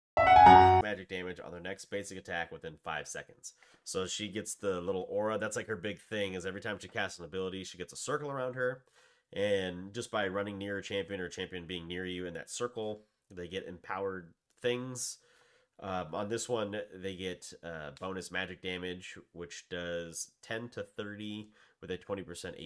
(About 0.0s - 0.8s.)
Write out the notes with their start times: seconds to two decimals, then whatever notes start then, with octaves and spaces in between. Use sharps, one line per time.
0.17 E5
0.27 F#5
0.36 G#5
0.46 F#2 F#5 A#5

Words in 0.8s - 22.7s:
magic damage on their next basic attack within 5 seconds. So she gets the little aura. That's like her big thing is every time she casts an ability, she gets a circle around her. And just by running near a champion or a champion being near you in that circle, they get empowered things. Um, on this one, they get uh, bonus magic damage, which does 10 to 30 with a 20%